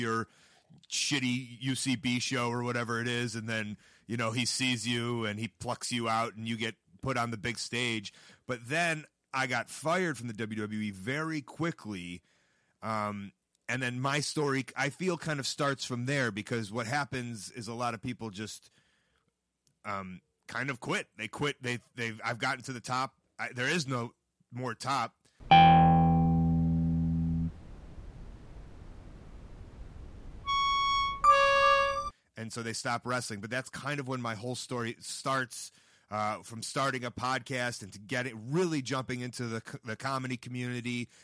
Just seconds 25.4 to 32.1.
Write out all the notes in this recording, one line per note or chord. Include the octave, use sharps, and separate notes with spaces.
E2 G5
C#6
C#5 D6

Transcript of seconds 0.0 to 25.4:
your shitty UCB show or whatever it is, and then you know he sees you and he plucks you out, and you get put on the big stage. But then I got fired from the WWE very quickly. Um, and then my story, I feel, kind of starts from there because what happens is a lot of people just um, kind of quit. They quit. They they've I've gotten to the top. I, there is no more top,